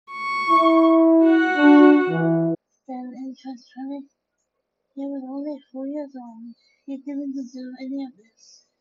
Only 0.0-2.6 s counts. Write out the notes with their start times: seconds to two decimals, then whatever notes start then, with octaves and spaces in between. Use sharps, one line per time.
0.12 C#6
0.50 E4
1.23 F#4 F#5
1.56 D4
2.10 E3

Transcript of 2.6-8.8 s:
said in 2020. He was only four years old. He didn't deserve any of this.